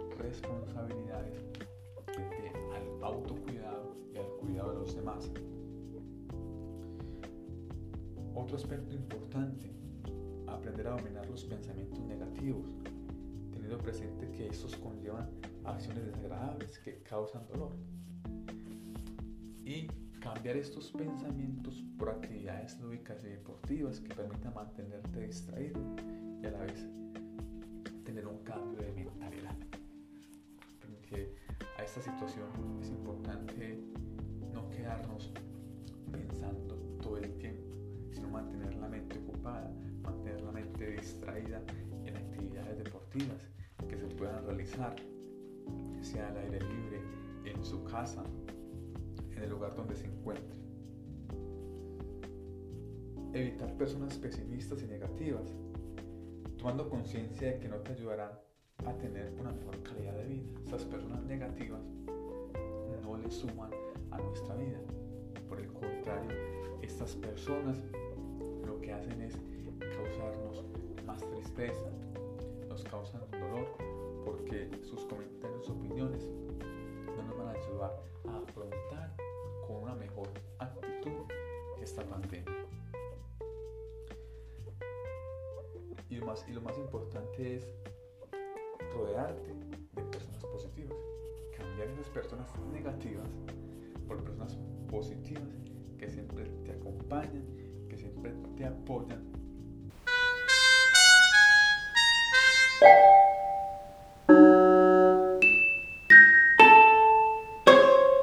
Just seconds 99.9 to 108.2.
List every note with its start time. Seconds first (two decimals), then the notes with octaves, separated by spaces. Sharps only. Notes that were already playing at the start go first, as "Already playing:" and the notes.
100.07 B4
100.48 C5
100.94 F#5
101.33 G#5
101.96 A#5
102.33 C5
102.82 D5 F5 G5
104.29 F#3 D#4
105.42 E7
106.10 G6 A#6
106.60 A4 E7
107.67 C5 C#5